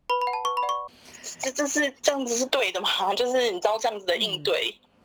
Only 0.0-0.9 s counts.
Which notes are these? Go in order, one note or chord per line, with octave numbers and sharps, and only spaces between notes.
B4 B5
B5
F#5
A5
B4 C#6
B5
D5 F#5
C#6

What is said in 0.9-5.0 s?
这这是这样子是对的吗？就是你知道这样子的应对，